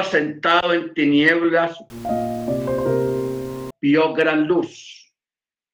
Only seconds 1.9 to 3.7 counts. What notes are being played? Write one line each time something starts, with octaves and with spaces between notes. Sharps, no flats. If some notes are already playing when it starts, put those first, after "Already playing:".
Already playing: A#2
F5
A#2 D#5
C3 D5
C5
C5
C3 A#4